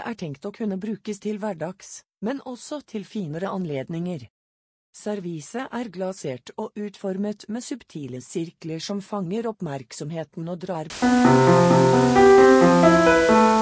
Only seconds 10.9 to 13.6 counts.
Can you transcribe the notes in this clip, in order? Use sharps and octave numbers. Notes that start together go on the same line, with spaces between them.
B3
C3
F3
C3
B3
G4
C4
F3
E4
B4
A3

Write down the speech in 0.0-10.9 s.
er tenkt å kunne brukes til hverdags, men også til finere anledninger. Servise er glasert og utformet med subtile sirkler som fanger oppmerksomheten og drar